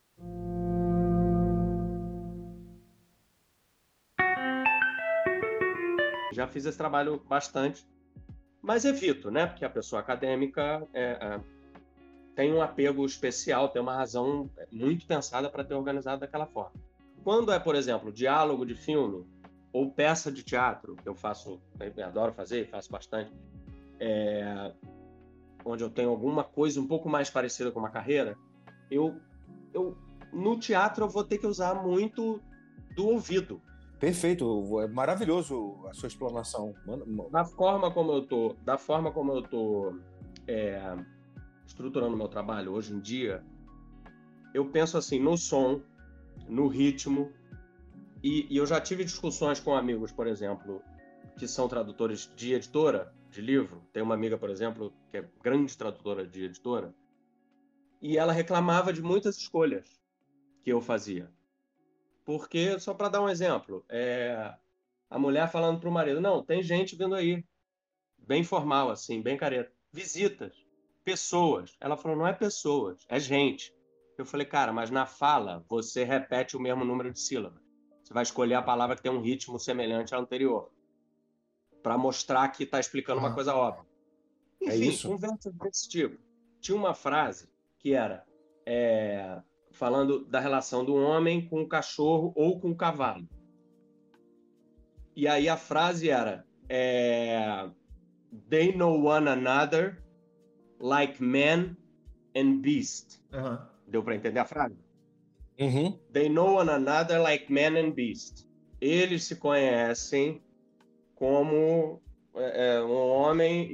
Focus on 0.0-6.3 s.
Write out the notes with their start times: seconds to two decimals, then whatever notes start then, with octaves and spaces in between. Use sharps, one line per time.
0.21 A1 F3
4.19 F#4
4.37 C4
4.66 A5
4.82 G6
4.99 E5
5.26 F#4
5.43 A4
5.61 F#4
5.75 F4
5.99 D5
6.14 B5